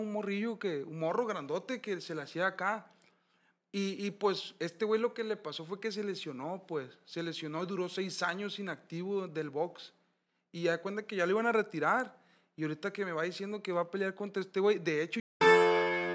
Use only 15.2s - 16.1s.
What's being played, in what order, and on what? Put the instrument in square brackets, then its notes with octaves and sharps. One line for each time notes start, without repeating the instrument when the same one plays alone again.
[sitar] F2 A4